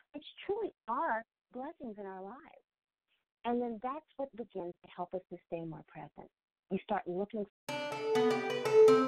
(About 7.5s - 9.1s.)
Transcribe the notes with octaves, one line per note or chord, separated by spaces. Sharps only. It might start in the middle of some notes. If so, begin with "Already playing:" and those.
D4
A4
B3
G4
B4
A4
C4